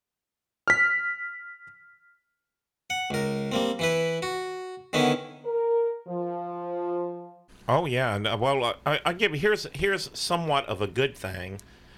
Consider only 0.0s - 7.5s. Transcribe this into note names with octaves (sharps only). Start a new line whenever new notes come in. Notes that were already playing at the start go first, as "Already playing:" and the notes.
F6 B6
F#5
C#2 A#4
G3 A#3 C4
E3 E4 B4
F#4
D3 D#3 B3 C#4 E4
A#4
F3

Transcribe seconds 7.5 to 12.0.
Oh yeah, uh, well, uh, I, I give here's here's somewhat of a good thing,